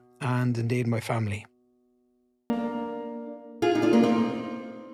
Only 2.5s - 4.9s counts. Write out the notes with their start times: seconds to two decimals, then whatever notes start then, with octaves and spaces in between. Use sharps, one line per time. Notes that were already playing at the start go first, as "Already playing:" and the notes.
Already playing: A#3 D4
3.62 F4 G#4
3.75 D#4
3.82 D4 F4
3.93 A#3 D4
4.03 C4 D#4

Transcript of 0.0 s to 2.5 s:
and indeed my family.